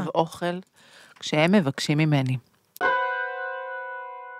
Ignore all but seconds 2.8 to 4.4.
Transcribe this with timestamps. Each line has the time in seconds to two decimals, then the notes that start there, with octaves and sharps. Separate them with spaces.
2.81 B4 C5 F#5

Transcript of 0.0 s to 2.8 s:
אגב, אוכל, כשהם מבקשים ממני